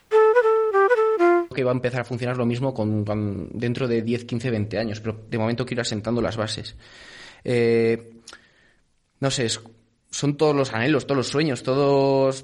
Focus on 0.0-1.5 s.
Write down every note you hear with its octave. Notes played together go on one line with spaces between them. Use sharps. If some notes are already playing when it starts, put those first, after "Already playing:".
A4
B4
A4
G4
B4
A4
F4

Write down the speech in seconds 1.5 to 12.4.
que va a empezar a funcionar lo mismo con- dentro de 10, 15, 20 años, pero de momento quiero ir asentando las bases. Eh, no sé, es- son todos los anhelos, todos los sueños, todos,